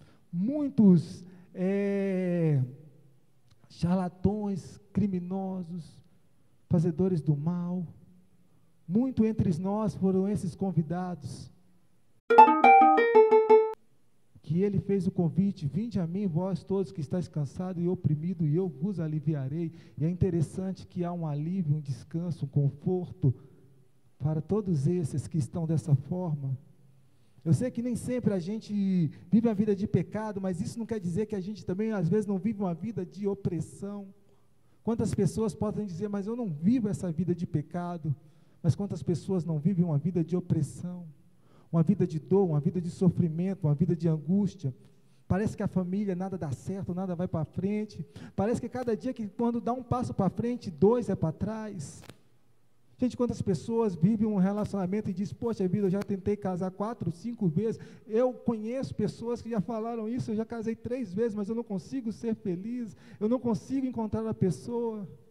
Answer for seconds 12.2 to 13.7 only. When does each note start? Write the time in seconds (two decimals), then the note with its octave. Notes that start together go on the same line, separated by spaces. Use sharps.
12.30 A#4
12.38 A5
12.47 D#4
12.64 A#4 G5
12.81 D#4
12.97 A#4
13.15 A4
13.31 A4
13.49 A4